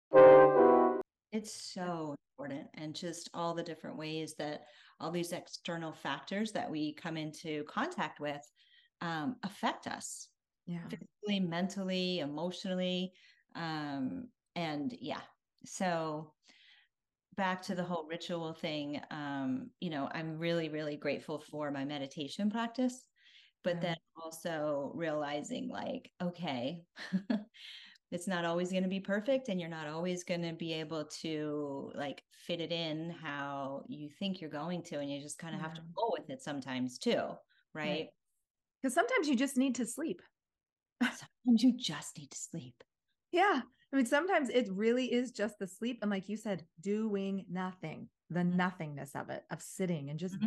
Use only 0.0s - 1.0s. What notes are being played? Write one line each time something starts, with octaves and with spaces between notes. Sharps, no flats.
D3 D#4 G4 C5
B3 D#4 E4 F#4 G4 B4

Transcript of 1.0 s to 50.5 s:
It's so important and just all the different ways that all these external factors that we come into contact with um, affect us yeah physically mentally emotionally um, and yeah so back to the whole ritual thing um, you know i'm really really grateful for my meditation practice but Yeah. then also realizing like okay it's not always going to be perfect and you're not always going to be able to like fit it in how you think you're going to and you just kind of have to Yeah. roll with it sometimes too right because sometimes you just need to sleep sometimes you just need to sleep yeah i mean sometimes it really is just the sleep and like you said doing nothing the Mhm. nothingness of it of sitting and just Mhm.